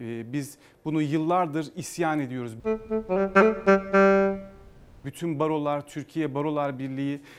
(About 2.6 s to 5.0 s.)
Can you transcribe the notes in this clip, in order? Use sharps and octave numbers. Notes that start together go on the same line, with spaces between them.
A3
A3
F#3
G3
G3
A3
G3
G3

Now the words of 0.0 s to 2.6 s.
E, Biz bunu yıllardır isyan ediyoruz.